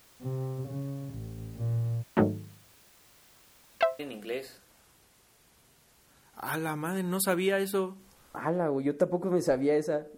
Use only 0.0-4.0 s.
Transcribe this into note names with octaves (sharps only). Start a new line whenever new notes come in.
C3
C#3
A1
A#2
G#2 D#3 F#3 A3
C5 E5